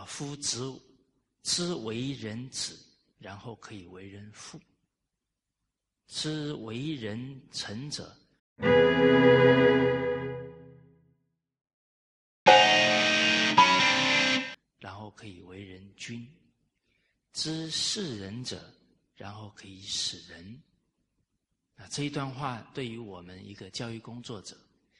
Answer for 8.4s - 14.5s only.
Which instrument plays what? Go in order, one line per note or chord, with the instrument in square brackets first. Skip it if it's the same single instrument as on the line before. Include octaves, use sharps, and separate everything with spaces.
[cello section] E2 C3 G#4 B4
[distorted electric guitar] A3 D#4 [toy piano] C5 F#5 G#5
[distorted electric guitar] F#3 C#4 [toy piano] B5
[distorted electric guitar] C4 D4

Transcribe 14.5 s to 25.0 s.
然后可以为人君；知事人者，然后可以使人。那这一段话对于我们一个教育工作者，